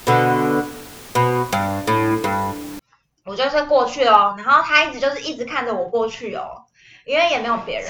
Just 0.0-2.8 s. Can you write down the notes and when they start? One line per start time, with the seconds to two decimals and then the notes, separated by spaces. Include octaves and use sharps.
0.07 B2 D3
1.15 B2
1.53 G2
1.87 A2
2.24 G2